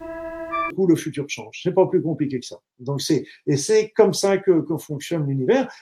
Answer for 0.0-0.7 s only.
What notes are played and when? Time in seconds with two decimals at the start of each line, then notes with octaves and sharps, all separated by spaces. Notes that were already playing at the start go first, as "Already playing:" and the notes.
Already playing: E4
0.52 D6